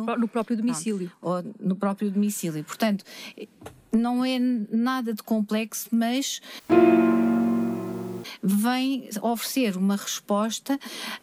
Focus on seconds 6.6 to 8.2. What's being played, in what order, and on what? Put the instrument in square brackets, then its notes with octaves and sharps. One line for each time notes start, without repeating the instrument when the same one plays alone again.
[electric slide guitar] A#2 F#3 A#3 [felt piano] E4 F4